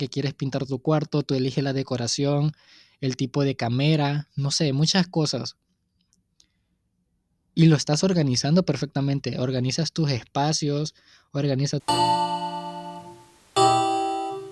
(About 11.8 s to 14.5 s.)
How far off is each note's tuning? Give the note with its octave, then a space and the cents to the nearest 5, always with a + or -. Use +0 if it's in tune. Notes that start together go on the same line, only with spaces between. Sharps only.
F3 -10 D4 +0 A5 +20
E4 +0 G4 -15 D#5 +0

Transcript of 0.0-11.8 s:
que quieres pintar tu cuarto, tú eliges la decoración, el tipo de cámara, no sé, muchas cosas. Y lo estás organizando perfectamente. Organizas tus espacios, organizas